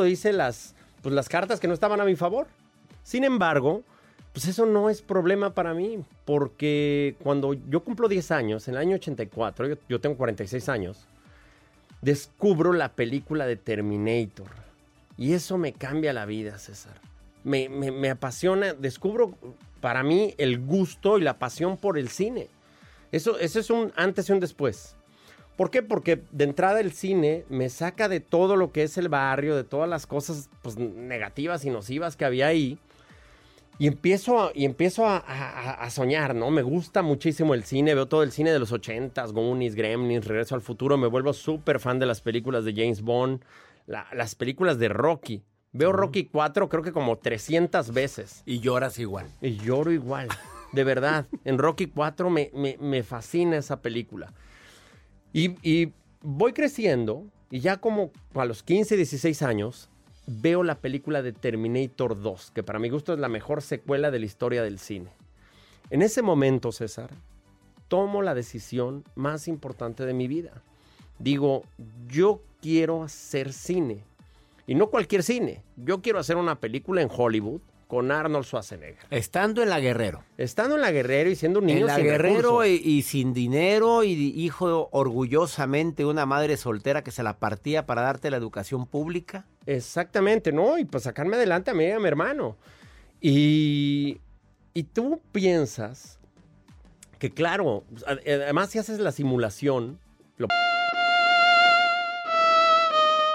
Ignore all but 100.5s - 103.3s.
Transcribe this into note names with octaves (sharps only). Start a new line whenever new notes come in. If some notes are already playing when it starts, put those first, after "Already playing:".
Already playing: F5
F5
E5
D#5